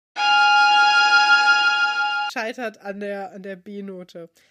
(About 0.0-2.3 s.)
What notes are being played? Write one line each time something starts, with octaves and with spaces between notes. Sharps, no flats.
G#5 F6